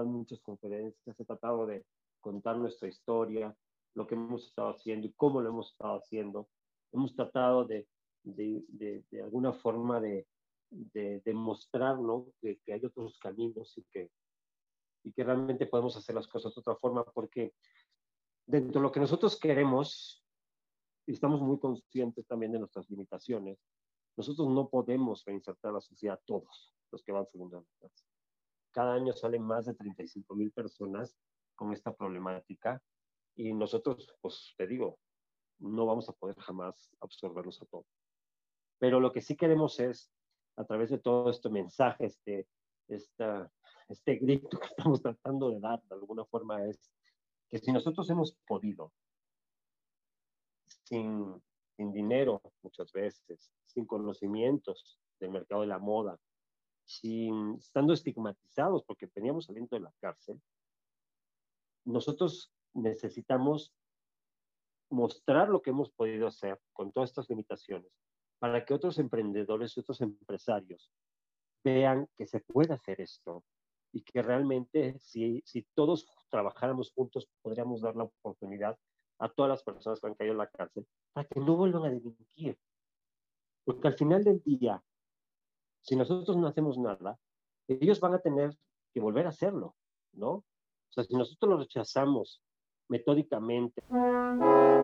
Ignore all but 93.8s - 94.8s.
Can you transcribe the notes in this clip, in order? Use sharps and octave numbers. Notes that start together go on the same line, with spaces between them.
B3
C#3 C4 E4 G#4